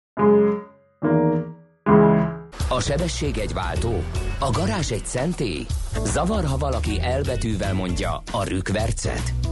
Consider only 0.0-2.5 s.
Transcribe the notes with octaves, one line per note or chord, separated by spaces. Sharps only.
F#2 C#3 G#3
E2 D#3 A#3
C#2 C#3 E3 G#3